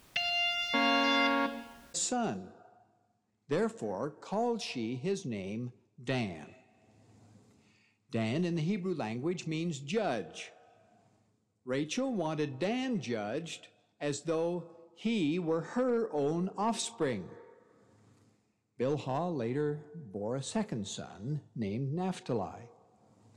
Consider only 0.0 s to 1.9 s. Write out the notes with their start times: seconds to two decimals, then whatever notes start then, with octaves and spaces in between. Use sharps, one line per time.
0.17 F5
0.74 A#3 C#4